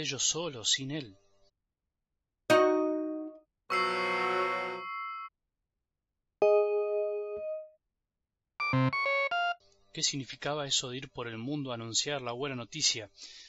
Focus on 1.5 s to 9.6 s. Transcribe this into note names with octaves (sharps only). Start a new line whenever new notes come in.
D#4 F#4 D#5
B2 F3 F#3 C#6 E6 C7
G#4 D#5
D6
C3
C#6
C#5
F5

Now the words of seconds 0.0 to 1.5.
ellos solos, sin Él?